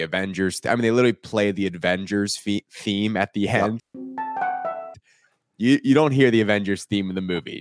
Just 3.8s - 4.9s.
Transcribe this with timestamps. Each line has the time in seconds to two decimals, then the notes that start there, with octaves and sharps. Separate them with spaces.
3.94 C4 F#4
4.18 A5
4.37 G5
4.41 F#5
4.65 E5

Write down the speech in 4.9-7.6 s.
Yep. You you don't hear the Avengers theme in the movie.